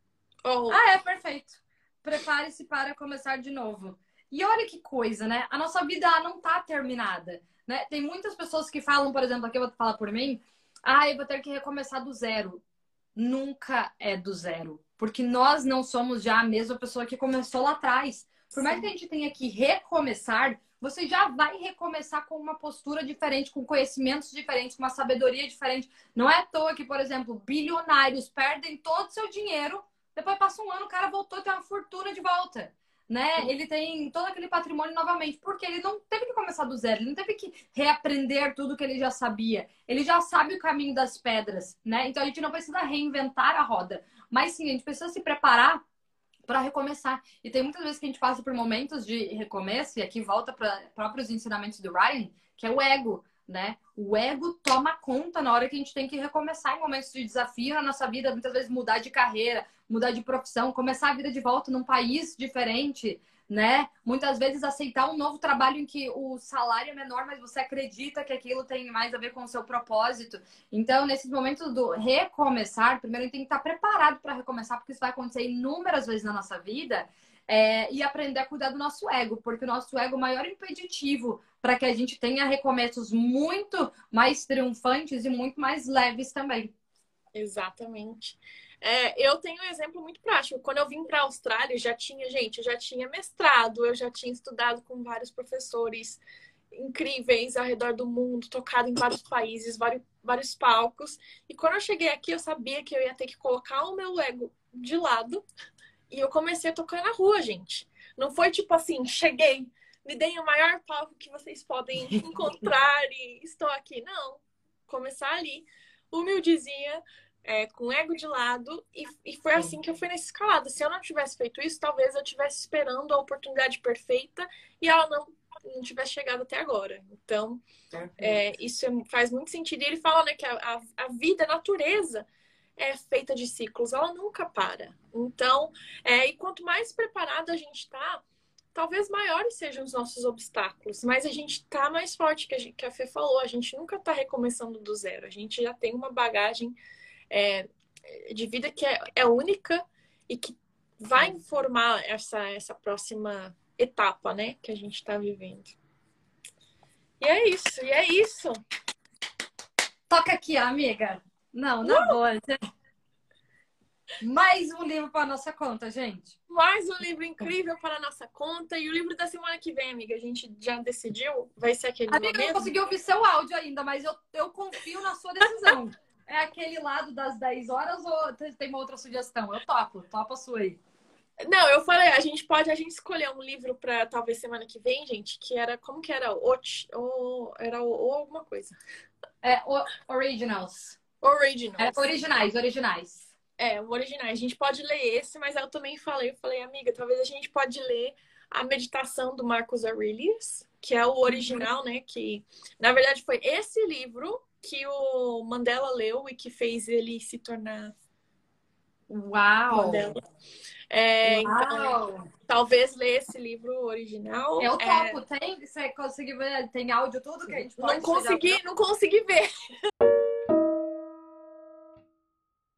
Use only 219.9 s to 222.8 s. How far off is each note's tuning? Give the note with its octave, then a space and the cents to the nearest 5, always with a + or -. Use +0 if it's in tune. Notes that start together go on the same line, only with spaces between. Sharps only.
A#4 +0 C#5 +45
E4 -25 D#5 +0